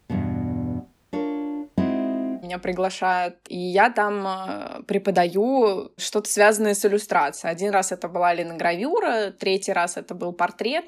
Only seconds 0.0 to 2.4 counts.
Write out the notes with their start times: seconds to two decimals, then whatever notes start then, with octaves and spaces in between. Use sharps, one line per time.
0.10 E2 G2 B2
1.13 D4 F4 A#4 C#5
1.78 G#3 C4 D#4 E4 F#4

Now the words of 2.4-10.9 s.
меня приглашают, и я там э, преподаю что-то связанное с иллюстрацией. Один раз это была линогравюра, третий раз это был портрет.